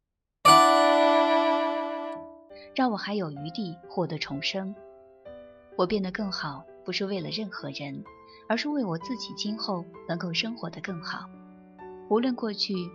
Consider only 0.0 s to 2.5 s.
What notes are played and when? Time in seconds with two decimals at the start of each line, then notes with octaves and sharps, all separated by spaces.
0.45 D4 E4 D5 F#5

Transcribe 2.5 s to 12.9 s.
让我还有余地获得重生。我变得更好，不是为了任何人，而是为我自己今后能够生活得更好。无论过去